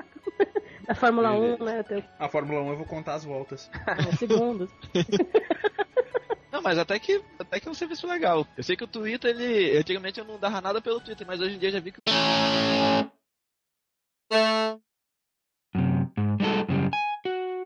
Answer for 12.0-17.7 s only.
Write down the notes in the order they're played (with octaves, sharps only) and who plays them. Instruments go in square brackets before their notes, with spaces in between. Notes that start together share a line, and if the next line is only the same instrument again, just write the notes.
[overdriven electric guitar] A3 C#4
[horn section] A3
[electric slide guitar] F#2 C3
G#2
G3 G#3 D#4 F#4 A4
F#2 C#3 G3
G#5
F#4